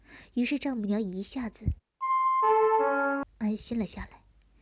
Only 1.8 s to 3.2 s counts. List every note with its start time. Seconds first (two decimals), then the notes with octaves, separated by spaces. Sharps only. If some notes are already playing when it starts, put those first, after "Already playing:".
2.02 C6
2.43 A4
2.80 C#4